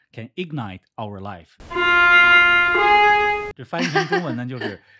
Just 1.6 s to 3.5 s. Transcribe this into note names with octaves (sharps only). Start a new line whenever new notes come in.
F4
G#4